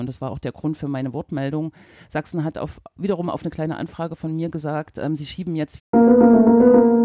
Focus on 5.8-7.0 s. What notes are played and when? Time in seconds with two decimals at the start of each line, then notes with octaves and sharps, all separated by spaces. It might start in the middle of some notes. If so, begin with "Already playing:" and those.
5.93 A#3
6.07 B3
6.20 A#3
6.33 A3
6.46 A#3
6.60 B3
6.74 A#3